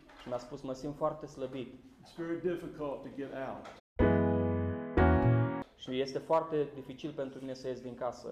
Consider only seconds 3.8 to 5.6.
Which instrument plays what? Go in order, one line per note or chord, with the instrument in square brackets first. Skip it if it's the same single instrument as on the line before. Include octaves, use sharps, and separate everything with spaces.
[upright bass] F#2 [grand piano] E3 G#3 B3
[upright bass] E2 [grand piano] E3 A#3 C#4 F#4 A#4
[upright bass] A#2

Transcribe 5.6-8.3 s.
și este foarte dificil pentru mine să ies din casă.